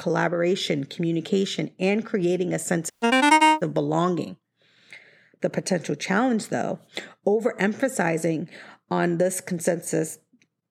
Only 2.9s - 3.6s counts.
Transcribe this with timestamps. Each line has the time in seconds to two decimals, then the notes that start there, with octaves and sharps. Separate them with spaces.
3.03 A#3
3.12 C4
3.22 D4
3.31 D#4
3.41 D#4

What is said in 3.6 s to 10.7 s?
of belonging. The potential challenge, though, overemphasizing on this consensus